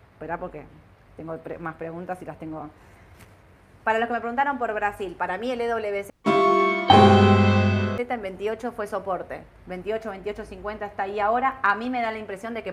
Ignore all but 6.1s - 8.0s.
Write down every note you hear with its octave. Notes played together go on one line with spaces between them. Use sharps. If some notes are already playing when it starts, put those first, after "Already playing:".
G3 E4 F4 C#6
G2 B2 G3 G#3 C5 E5 G5